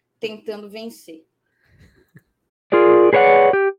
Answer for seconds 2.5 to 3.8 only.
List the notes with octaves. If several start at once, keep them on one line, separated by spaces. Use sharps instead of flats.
F4 G#4 A#4 D5
G#4 B4 C#5 D5 F#5
G4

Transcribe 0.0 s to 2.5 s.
tentando vencer.